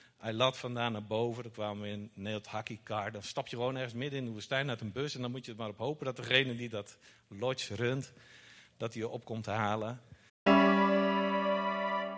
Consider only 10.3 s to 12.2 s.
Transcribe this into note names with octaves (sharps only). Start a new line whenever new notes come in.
G3 C#4 D5 E5 B5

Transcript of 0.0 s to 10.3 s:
Eilat vandaan naar boven. Dan kwamen we in Neelt Car. Dan stap je gewoon ergens midden in de woestijn uit een bus. En dan moet je er maar op hopen dat degene die dat lodge runt, dat hij je op komt halen.